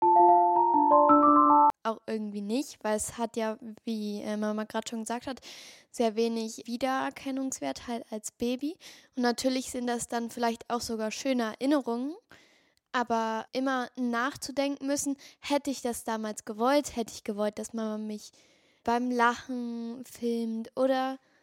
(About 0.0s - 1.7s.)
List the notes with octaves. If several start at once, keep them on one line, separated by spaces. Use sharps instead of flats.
F4 A5
F4 F5
F5
F4
F4 A#5
D4 A5
D5 C6
D4 E6
D4 D6
C6
D4 A5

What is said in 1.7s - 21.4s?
auch irgendwie nicht, weil es hat ja, wie äh, Mama gerade schon gesagt hat, sehr wenig Wiedererkennungswert halt als Baby. Und natürlich sind das dann vielleicht auch sogar schöne Erinnerungen, aber immer nachzudenken müssen, hätte ich das damals gewollt, hätte ich gewollt, dass Mama mich beim Lachen filmt oder